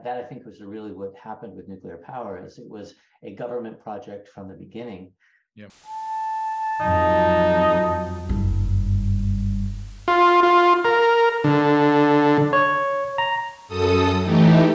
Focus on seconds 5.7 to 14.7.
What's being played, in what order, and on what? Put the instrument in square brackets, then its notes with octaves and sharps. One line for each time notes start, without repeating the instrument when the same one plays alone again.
[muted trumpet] A5
[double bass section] F2 F#3 [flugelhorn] D#4
[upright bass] F#1 G2
[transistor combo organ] F4
F4
A#4
D3
[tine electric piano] C#5
A#5
[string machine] F#2 A4 D#6
E3 A3 D#4 G4